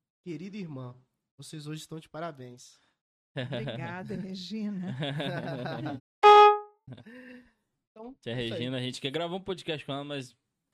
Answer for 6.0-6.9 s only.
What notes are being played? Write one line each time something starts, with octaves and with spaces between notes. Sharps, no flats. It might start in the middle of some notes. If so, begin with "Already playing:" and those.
G#4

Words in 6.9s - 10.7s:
Então, Tia é. Regina, a gente quer gravar um podcast com ela, mas